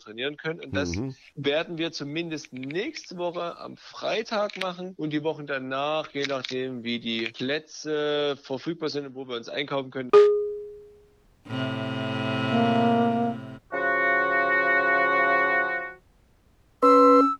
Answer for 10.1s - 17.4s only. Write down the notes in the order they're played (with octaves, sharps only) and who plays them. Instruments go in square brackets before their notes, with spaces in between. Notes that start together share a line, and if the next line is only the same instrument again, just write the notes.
[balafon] G#4
[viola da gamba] A2 C3
[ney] A#3
[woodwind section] C#3 F3 F#4
[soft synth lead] C#4 [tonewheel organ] B4 C6 [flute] E6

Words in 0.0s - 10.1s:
trainieren können. Und das Mhm. werden wir zumindest nächste Woche am Freitag machen und die Wochen danach, je nachdem, wie die Plätze verfügbar sind und wo wir uns einkaufen können.